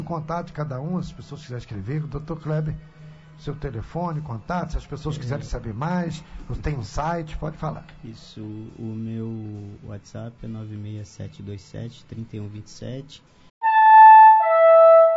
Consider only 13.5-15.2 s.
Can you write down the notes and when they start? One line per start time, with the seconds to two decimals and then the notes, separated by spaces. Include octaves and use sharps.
13.64 A5
14.41 E5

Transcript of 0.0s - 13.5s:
o contato de cada um, as pessoas quiserem escrever. O doutor Kleber, seu telefone, contato, se as pessoas quiserem saber mais, tem um site, pode falar. Isso, o meu WhatsApp é 96727-3127.